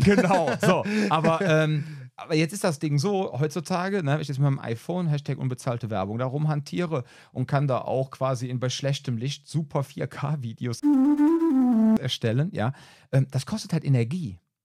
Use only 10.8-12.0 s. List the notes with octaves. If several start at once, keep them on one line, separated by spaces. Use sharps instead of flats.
D4
C4
D4
D4
E4
E4
C4
B3
A3